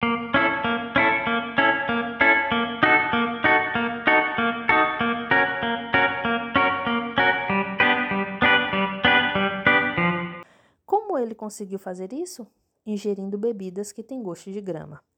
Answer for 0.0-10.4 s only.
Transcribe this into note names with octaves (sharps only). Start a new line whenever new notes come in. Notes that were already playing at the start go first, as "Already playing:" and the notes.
A#3
C#4 E4 A4
A#3
C#4 E4 A4
A#3
C#4 E4 A4
A#3
C#4 E4 A4
A#3
D#4 F#4 A4
A#3
D#4 F#4 A4
A#3
D#4 F#4 A4
A#3
D#4 F#4 A4
A#3
C#4 F#4 A#4
A#3
C#4 F#4 A#4
A#3
C#4 F#4 A#4
A#3
C#4 F#4 A#4
G3
B3 D4 G4 B4
G3
B3 D4 G4 B4
G3
B3 D4 G4 B4
G3
B3 D4 G4 B4
F3